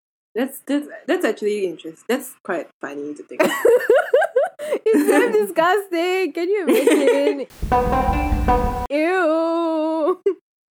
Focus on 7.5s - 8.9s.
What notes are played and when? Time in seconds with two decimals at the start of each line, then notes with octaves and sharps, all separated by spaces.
7.62 A3
7.72 B3
7.86 B3
7.92 C4
8.08 E4
8.13 D4
8.32 B3
8.42 A3
8.48 B3
8.63 C4